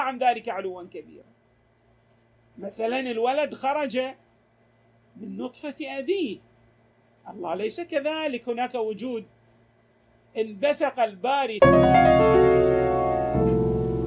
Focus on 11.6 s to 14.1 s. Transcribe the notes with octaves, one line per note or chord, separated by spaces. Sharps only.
C#2 C3 F3 C#5
D#5
F#5
F5
D#5
A4
F#4
C2 A#2 F3 A3 A4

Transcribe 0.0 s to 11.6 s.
عن ذلك علوا كبيرا. مثلا الولد خرج من نطفة أبيه. الله ليس كذلك. هناك وجود انبثق الباري